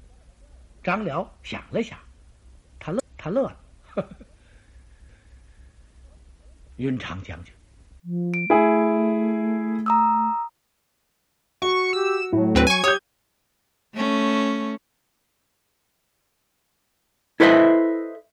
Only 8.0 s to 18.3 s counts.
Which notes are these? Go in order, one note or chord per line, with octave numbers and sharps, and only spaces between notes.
F3
D7
A3 E4 G#4
A#5 D#6 E6
F#4 C#6
G4 E6
A2 F#3
D2 C4 B4
G#5 C#6 G#6
G4 C#5 D#6 G6
A3 C#4
E4 A4 B4 C5 D#5 E5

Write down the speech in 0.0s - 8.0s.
张辽想了想，他乐，他乐了。云长将军，